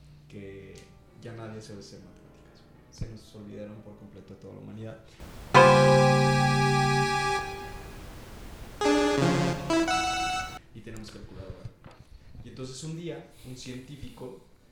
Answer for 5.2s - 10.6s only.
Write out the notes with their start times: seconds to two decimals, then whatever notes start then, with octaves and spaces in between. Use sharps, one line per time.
5.54 C#3 G3 A#3 B3 F4 G4 C5 G#5
8.81 D4 G#4
9.18 C#3 F3
9.70 E4
9.88 F#5 E6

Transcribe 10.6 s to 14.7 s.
y tenemos calculadora. Y entonces un día un científico